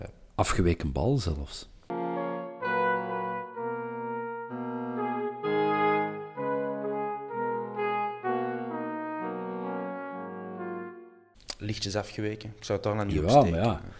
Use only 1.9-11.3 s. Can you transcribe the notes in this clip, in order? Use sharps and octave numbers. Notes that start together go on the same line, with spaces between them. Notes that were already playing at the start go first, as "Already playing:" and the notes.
Already playing: C#3 F3 A#3
C#5
A#2 F#3 A#3 B4
B4
B2 A#3 A#4
B2 A#3
G#4
G#2 D#3 G#3 G#4
C#3 G#3 B4
G#4
B2 G#3 A#4
G#4
B2 A#3 F#4
D#4
B2 F#3 A#3
C#4
G#2 F#3 A#3
F4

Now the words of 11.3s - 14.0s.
Lichtjes afgeweken. Ik zou het daar dan niet Ja, maar ja.